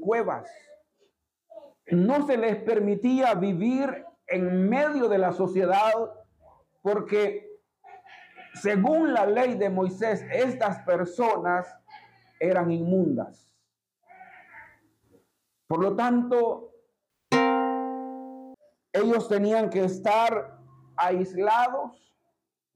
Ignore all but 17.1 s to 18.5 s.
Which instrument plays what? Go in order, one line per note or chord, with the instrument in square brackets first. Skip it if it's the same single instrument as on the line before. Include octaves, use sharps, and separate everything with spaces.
[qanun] C4 A#4 F5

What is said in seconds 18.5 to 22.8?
ellos tenían que estar aislados,